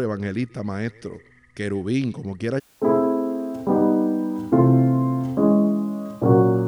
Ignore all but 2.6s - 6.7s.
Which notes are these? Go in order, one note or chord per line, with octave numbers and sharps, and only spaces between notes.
A3 C4 E4 G#4
G3 B3 D#4 G4
C3 E3 A3 C4 F4
E3 G#3 C#4
A#2 F#3 A#3 C#4 F#4